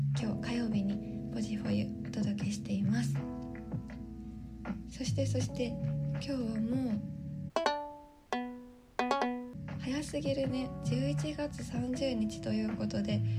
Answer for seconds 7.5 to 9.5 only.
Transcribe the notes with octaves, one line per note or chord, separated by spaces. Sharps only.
E4
D4
B3
B3
C#4
B3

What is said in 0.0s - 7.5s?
今日火曜日にポジフォユお届けしています。そしてそして今日はもう